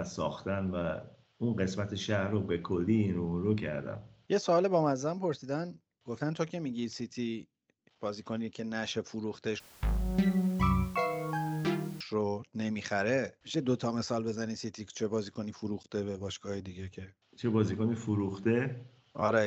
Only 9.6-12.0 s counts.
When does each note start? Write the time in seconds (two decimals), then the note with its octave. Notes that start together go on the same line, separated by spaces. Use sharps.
9.83 G#1 F#3
10.18 G3 B6
10.60 C2 F#2 B5 C#6 D6 E6
10.96 D#3 B4 E5 F5 C#6 C7 E7
11.33 G#5 G6
11.65 G3 E4 F4